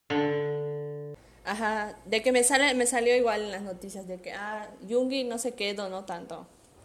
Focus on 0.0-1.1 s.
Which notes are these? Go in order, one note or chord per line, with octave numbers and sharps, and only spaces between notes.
D3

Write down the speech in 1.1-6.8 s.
Ajá. De que me, sale, me salió igual en las noticias de que, ah, Yungi no sé qué donó tanto.